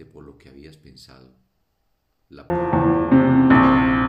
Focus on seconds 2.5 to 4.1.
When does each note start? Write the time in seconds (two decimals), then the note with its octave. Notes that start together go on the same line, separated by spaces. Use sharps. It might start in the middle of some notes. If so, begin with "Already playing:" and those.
Already playing: E2 F3
2.73 E2
3.12 C3
3.50 A#1